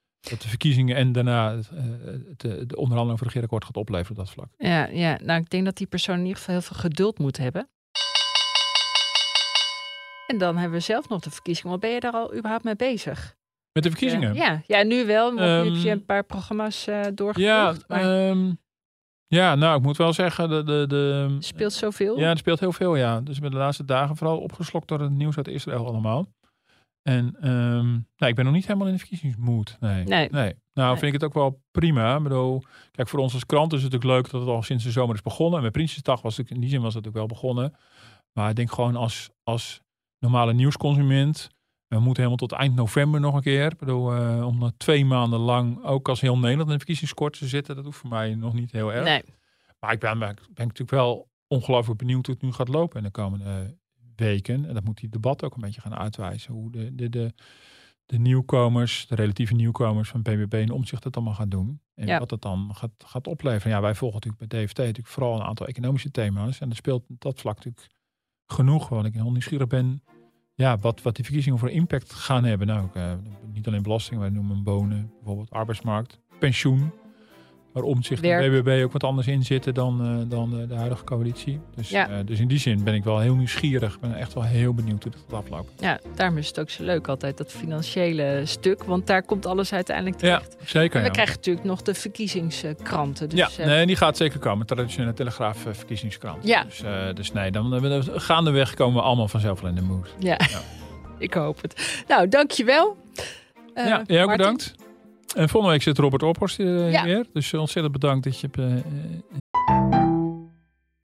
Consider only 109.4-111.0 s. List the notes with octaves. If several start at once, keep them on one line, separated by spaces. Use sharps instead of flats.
B5
C2 A5
E3 G5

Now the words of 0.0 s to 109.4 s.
wat de verkiezingen en daarna het, eh, het, eh, de onderhandeling over het regeerakkoord gaat opleveren op dat vlak. Ja, ja, nou ik denk dat die persoon in ieder geval heel veel geduld moet hebben. En dan hebben we zelf nog de verkiezingen. Maar ben je daar al überhaupt mee bezig? Met de verkiezingen? Ja, ja nu wel. Want nu heb je Ehm, een paar programma's eh Ja, doorgevoerd. maar ehm, ja, nou, ik moet wel zeggen, de, de, de, speelt zoveel. Ja, er speelt heel veel, ja. Dus ik ben de laatste dagen vooral opgeslokt door het nieuws uit Israël allemaal. En ehm, nou, ik ben nog niet helemaal in de verkiezingsmoed. Nee. Nee. Nou, Nee. vind ik het ook wel prima. Ik bedoel, kijk, voor ons als krant is het natuurlijk leuk dat het al sinds de zomer is begonnen. En met Prinsjesdag was het in die zin was het natuurlijk wel begonnen. Maar ik denk gewoon als, als normale nieuwsconsument. We moeten helemaal tot eind november nog een keer. Ik bedoel, eh, om twee maanden lang ook als heel Nederland in de verkiezingskort te zitten. Dat hoeft voor mij nog niet heel erg. Nee. Maar ik ben, ben, ben natuurlijk wel ongelooflijk benieuwd hoe het nu gaat lopen in de komende weken. En dat moet die debat ook een beetje gaan uitwijzen. Hoe de, de, de, de nieuwkomers, de relatieve nieuwkomers van BBB en Omtzigt dat allemaal gaan doen. En Ja. wat het dan gaat, gaat opleveren. Ja, wij volgen natuurlijk bij DFT natuurlijk vooral een aantal economische thema's. En dat speelt dat vlak natuurlijk genoeg. Want ik heel nieuwsgierig ben ja, wat, wat die verkiezingen voor impact gaan hebben. Nou, eh, niet alleen belasting, wij noemen wonen, bijvoorbeeld arbeidsmarkt, pensioen. Waar en Werk. BBB ook wat anders in zitten dan, eh, dan eh, de huidige coalitie. Dus, Ja. eh, dus in die zin ben ik wel heel nieuwsgierig. Ik ben echt wel heel benieuwd hoe dat gaat aflopen. Ja, daarom is het ook zo leuk altijd, dat financiële stuk. Want daar komt alles uiteindelijk Ja, terecht. zeker. En we Ja, krijgen natuurlijk nog de verkiezingskranten. Dus, ja nee, die gaat zeker komen. Traditionele Telegraaf verkiezingskrant. Ja. Dus, dus nee, dan eh, gaandeweg komen we allemaal vanzelf wel in de mood. ja. Ja. ik hoop het. Nou, dankjewel. Eh, ja, jij ook Martin. bedankt. En volgende week zit Robert Ophorst eh, Ja. weer. Dus eh, ontzettend bedankt dat je hebt eh,